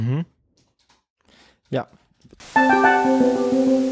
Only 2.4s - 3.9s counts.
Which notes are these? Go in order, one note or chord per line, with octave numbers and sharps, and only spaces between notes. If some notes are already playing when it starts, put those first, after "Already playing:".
C4 A5
G4 G5
G4 F#5 A5
C4
B3
G4
C4
C4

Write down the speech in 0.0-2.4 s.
Mhm. Ja.